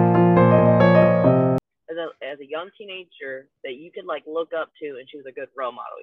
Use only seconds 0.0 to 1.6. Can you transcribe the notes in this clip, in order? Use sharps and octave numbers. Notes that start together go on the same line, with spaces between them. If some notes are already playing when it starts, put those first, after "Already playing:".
Already playing: A#2 F3 F4
F3 F4
A#2 C5
D#5
A#2
D#5
F3 C#5
D#5
F3
C3 D#5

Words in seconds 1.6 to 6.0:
as a as a young teenager that you could like look up to, and she was a good role model.